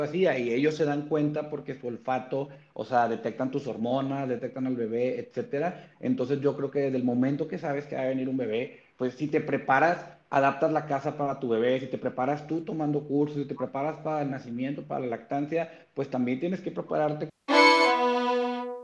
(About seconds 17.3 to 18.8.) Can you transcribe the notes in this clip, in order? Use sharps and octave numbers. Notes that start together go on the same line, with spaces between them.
D4 E4 B4 C6 C#7
B3